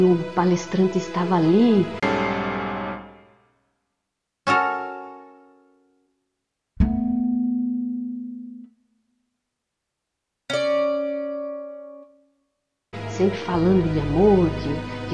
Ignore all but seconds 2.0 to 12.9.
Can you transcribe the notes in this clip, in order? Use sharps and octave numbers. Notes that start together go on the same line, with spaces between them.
B1 G#2 G3 C#4 A4 C7
C#4 F#4 A4 A#4
A3 B3
C#4 D5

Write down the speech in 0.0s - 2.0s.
o palestrante estava ali,